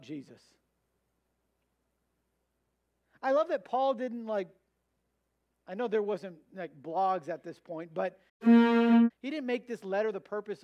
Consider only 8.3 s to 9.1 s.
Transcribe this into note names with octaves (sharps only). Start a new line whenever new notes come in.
A#3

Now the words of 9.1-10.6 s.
he didn't make this letter the purpose